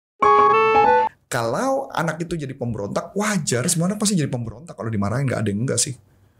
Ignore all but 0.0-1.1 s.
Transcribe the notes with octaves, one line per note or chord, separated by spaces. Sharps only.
G#4 C#6
C#6
G#4
A4
G#5
B4 A5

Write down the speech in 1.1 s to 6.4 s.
kalau anak itu jadi pemberontak, wajar, semua pasti jadi pemberontak. Kalau dimarahin nggak ada yang enggak sih.